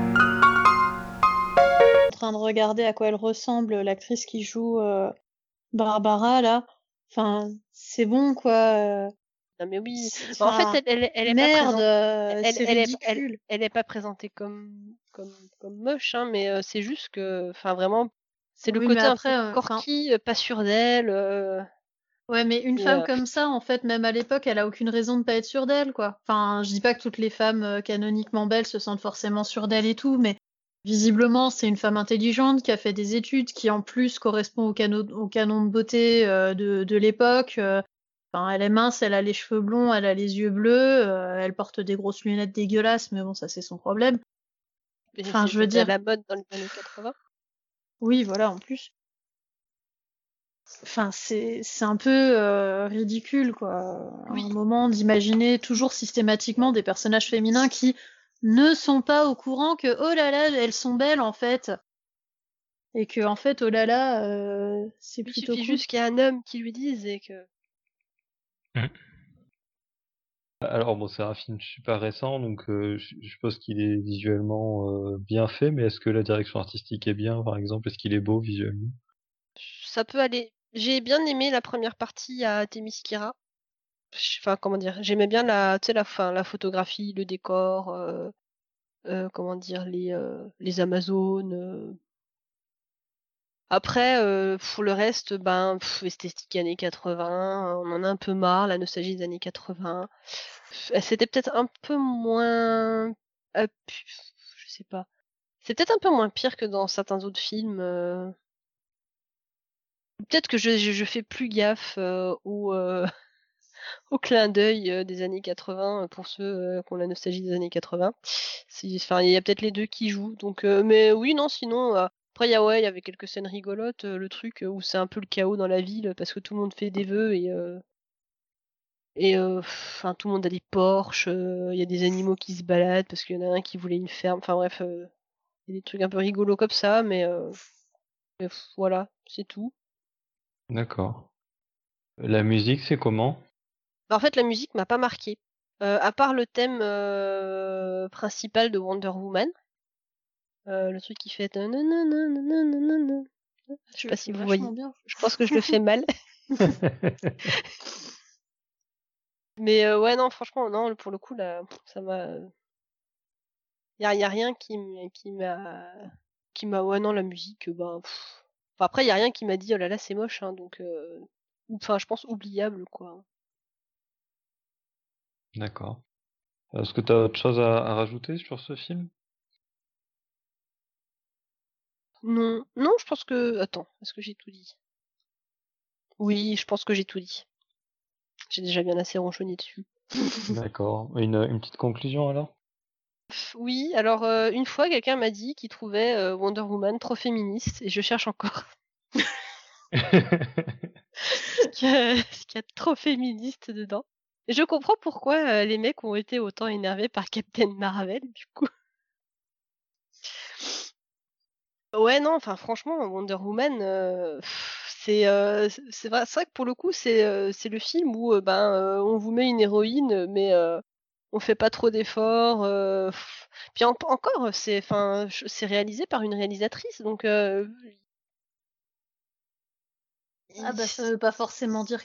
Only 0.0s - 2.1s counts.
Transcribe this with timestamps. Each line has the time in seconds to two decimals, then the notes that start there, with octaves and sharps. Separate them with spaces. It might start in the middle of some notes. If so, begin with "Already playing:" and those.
Already playing: A#2 F#3 A#3
0.16 F6
0.20 D#6 F#6
0.42 C#6 F6
0.56 F6
0.65 C6 D#6
1.23 C6 D#6
1.57 C#5 F5
1.80 A#4 C#5
1.94 C#5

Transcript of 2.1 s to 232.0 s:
train de regarder à quoi elle ressemble l'actrice qui joue Barbara là. Enfin, c'est bon quoi. Euh. Non mais oui. en fait, elle, elle, elle est merde, pas elle, elle, est, elle, est pas présentée comme comme comme moche, hein, mais euh, c'est juste que, enfin vraiment, c'est le côté après, un peu corky, euh, pas sûr d'elle. Ouais, mais une femme comme ça, en fait, même à l'époque, elle a aucune raison de pas être sûre d'elle, quoi. Enfin, je dis pas que toutes les femmes canoniquement belles se sentent forcément sûres d'elle et tout, mais Visiblement, c'est une femme intelligente qui a fait des études, qui en plus correspond au, canon, au canon de beauté euh, de, de l'époque. Euh. Enfin, elle est mince, elle a les cheveux blonds, elle a les yeux bleus, euh, elle porte des grosses lunettes dégueulasses, mais bon, ça c'est son problème. Enfin, je veux dire. la mode dans les années 80. Oui, voilà, en plus. Enfin, c'est c'est un peu ridicule, quoi. Oui. un moment d'imaginer toujours systématiquement des personnages féminins qui ne sont pas au courant que oh là là elles sont belles en fait et que en fait oh là là euh, c'est plutôt il suffit juste qu'il y ait un homme qui lui dise et que mmh. alors bon c'est un film super récent donc euh, je suppose qu'il est visuellement euh, bien fait mais est-ce que la direction artistique est bien par exemple? Est-ce qu'il est beau visuellement? Ça peut aller j'ai bien aimé la première partie à Temiskira enfin comment dire j'aimais bien la la fin la photographie le décor euh, euh, comment dire les euh, les amazones euh. après pour le reste ben esthétique années 80 on en a un peu marre la nostalgie des années 80 c'était peut-être un peu moins je sais pas. C'est peut-être un peu moins pire que dans certains autres films peut-être que je, je, je, fais plus gaffe euh, ou au clin d'œil euh, des années 80 euh, pour ceux euh, qui ont la nostalgie des années 80. Enfin, il y a peut-être les deux qui jouent. Donc, mais oui, non, sinon. Après, il ouais, y avait quelques scènes rigolotes, le truc où c'est un peu le chaos dans la ville parce que tout le monde fait des vœux et et enfin tout le monde a des Porsche, il y a des animaux qui se baladent parce qu'il y en a un qui voulait une ferme. Enfin bref, il y a des trucs un peu rigolos comme ça, mais, mais voilà, c'est tout. D'accord. La musique, c'est comment? Bah, en fait, la musique m'a pas marqué. Euh, à part le thème euh, principal de Wonder Woman, euh, le truc qui fait. Je sais pas si vous voyez. Je pense que je le fais mal. Mais ouais, non, franchement, non, pour le coup, là, ça m'a. Y a, y a rien qui qui m'a qui m'a ouais non la musique bah enfin, après il y a rien qui m'a dit oh là là c'est moche hein, donc enfin je pense oubliable quoi D'accord. Est-ce que tu as autre chose à, à, rajouter sur ce film? Non, non, je pense que. Attends, est-ce que j'ai tout dit? Oui, je pense que j'ai tout dit. J'ai déjà bien assez ronchonné dessus. D'accord. Une, une, petite conclusion alors? Oui, alors euh, une fois quelqu'un m'a dit qu'il trouvait euh, Wonder Woman trop féministe et je cherche encore. ce qu'il y, qu'il y a trop féministe dedans. Et je comprends pourquoi euh, les mecs ont été autant énervés par Captain Marvel, du coup. Ouais, non, enfin franchement, Wonder Woman, c'est c'est vrai, que pour le coup, c'est le film où ben on vous met une héroïne, mais on fait pas trop d'efforts. euh. Puis en- encore, c'est enfin c'est réalisé par une réalisatrice, donc euh, Ah bah ça veut pas forcément dire